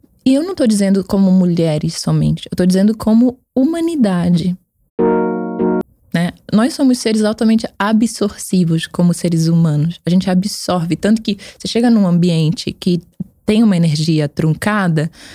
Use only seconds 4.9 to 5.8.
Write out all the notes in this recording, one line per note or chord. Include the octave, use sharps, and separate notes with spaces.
F#3 A#3 D#4 F#4 A#4
F#3 A#3 D#4 F#4 A#4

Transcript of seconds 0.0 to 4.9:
E eu não estou dizendo como mulheres somente, eu estou dizendo como humanidade.